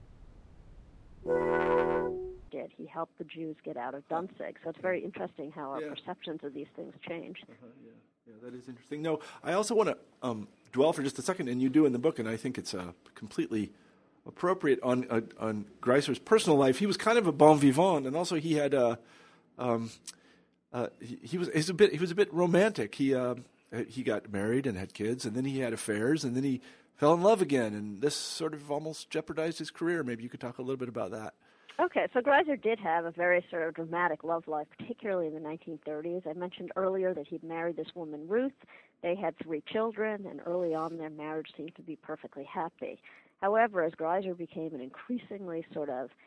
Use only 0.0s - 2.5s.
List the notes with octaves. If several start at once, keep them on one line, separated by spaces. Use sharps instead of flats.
E2 F#4 B4